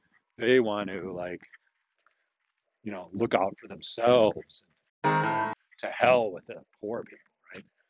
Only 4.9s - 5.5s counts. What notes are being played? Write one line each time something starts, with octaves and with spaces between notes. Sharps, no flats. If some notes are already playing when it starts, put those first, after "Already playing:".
D#3 G#3 C4
A2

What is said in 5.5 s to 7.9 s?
To hell with the poor people, right?